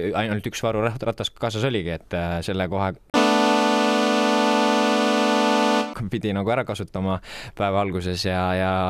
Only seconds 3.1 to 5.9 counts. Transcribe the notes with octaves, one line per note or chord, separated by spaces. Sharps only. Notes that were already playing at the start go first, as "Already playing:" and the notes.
A3 B3 D4